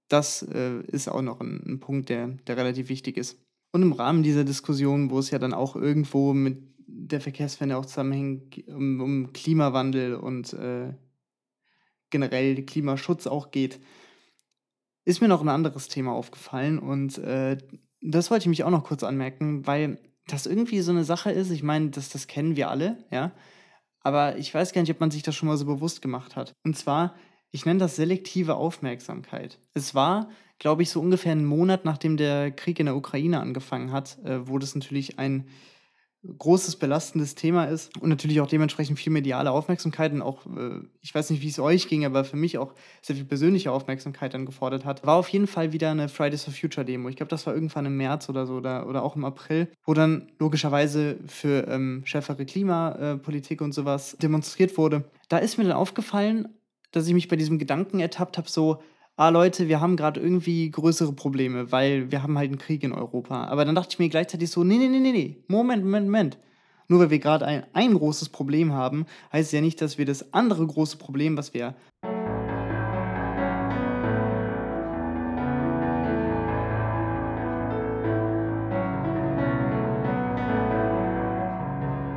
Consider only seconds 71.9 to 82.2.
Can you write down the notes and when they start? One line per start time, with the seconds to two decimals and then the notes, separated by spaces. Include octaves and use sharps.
72.03 F#3 A3
72.26 A1
72.48 A1
72.70 A2
72.93 F#3
73.15 A1
73.37 F#3 C#4
73.59 A1
73.70 B3
73.82 A1
74.03 A2 A3
74.26 F#3
74.48 A1
74.71 E3
74.93 E2
75.15 E2
75.37 C#3 B3
75.60 E3
75.82 E2
76.03 E3 A3
76.26 A1
76.48 A1
76.70 A2
76.93 E3
77.15 A1
77.37 E3 B3
77.60 A1
77.70 A4
77.82 A1
78.04 A2 E4
78.27 E3
78.48 A1
78.71 F#3 C#4
78.93 C#2
79.04 E4
79.15 C#2
79.37 B2 C#4
79.60 F#3
79.71 A3
79.82 C#2
80.04 F#3 B3
80.27 A1
80.37 B3
80.48 A1 A3
80.57 B3
80.71 A2 E4
80.93 F#3
81.04 F#4
81.15 A1
81.38 F#3
81.60 C#2
81.82 C#2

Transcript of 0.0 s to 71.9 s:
Das äh, ist auch noch ein, ein Punkt, der, der relativ wichtig ist. Und im Rahmen dieser Diskussion, wo es ja dann auch irgendwo mit der Verkehrswende auch zusammenhängt, um, um Klimawandel und äh, generell Klimaschutz auch geht, ist mir noch ein anderes Thema aufgefallen und äh, das wollte ich mich auch noch kurz anmerken, weil das irgendwie so eine Sache ist. Ich meine, das, das kennen wir alle, ja. Aber ich weiß gar nicht, ob man sich das schon mal so bewusst gemacht hat. Und zwar, ich nenne das selektive Aufmerksamkeit. Es war, glaube ich, so ungefähr einen Monat, nachdem der Krieg in der Ukraine angefangen hat, äh, wo das natürlich ein großes belastendes Thema ist und natürlich auch dementsprechend viel mediale Aufmerksamkeit und auch, äh, ich weiß nicht, wie es euch ging, aber für mich auch sehr viel persönliche Aufmerksamkeit dann gefordert hat, war auf jeden Fall wieder eine Fridays for Future Demo. Ich glaube, das war irgendwann im März oder so oder, oder auch im April, wo dann logischerweise für ähm, schärfere Klimapolitik und sowas demonstriert wurde. Da ist mir dann aufgefallen, dass ich mich bei diesem Gedanken ertappt habe, so, ah Leute, wir haben gerade irgendwie größere Probleme, weil wir haben halt einen Krieg in Europa. Aber dann dachte ich mir gleichzeitig so, nee, nee, nee, nee, nee, Moment, Moment, Moment. Nur weil wir gerade ein, ein großes Problem haben, heißt es ja nicht, dass wir das andere große Problem, was wir